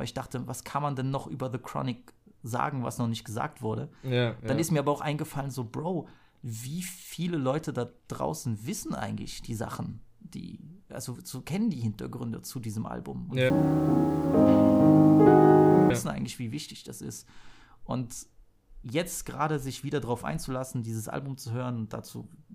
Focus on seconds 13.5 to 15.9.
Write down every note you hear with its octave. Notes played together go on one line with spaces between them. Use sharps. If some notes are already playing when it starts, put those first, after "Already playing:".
Already playing: E2 D#3 F#3 C#4
E2
C#4
G#2 C4 D#4
D#3
G#4
D#3 D#4 F#4
F#3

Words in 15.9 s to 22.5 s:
wissen eigentlich, wie wichtig das ist. Und jetzt gerade sich wieder drauf einzulassen, dieses Album zu hören, dazu,